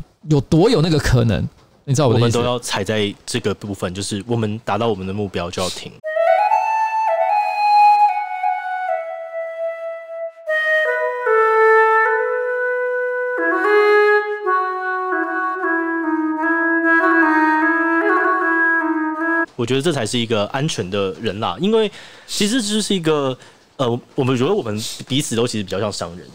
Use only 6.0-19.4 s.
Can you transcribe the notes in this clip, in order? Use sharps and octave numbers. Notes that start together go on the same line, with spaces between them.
D#5
E5
F#5
G#5
A5
E5
F#5
G#5
G#5
F#5
G#5
F#5
E5
D#5
B4
A4
B4
E4
F#4
G#4
F#4
E4
F#4
F#4
E4
D#4
D#4
E4
E4
F#4
E4
D#4
E4
G#4
F#4
E4
F#4
E4
D#4
D#4
E4